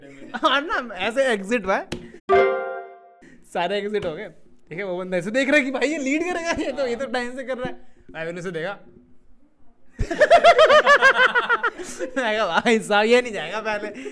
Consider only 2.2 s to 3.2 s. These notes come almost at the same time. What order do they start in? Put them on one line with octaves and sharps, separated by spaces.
G4 F5 C5 A#4